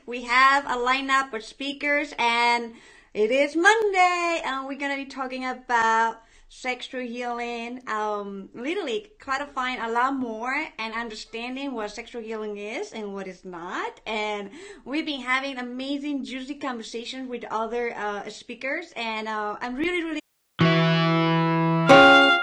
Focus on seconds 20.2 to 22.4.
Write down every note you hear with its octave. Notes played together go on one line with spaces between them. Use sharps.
E3 E4 F#4
C#4 F4 G#4 C#5 F5 G5